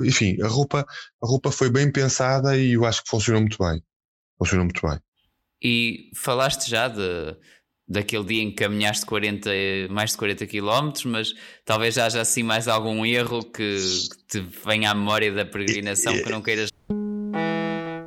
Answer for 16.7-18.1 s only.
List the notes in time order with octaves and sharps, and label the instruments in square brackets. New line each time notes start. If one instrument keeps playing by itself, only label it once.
[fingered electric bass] G#3
[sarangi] E3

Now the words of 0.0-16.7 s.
Enfim, a roupa, a roupa foi bem pensada e eu acho que funcionou muito bem. Funcionou muito bem. E falaste já de, daquele dia em que caminhaste 40, mais de 40 km, mas talvez haja assim mais algum erro que, que te venha à memória da peregrinação que não queiras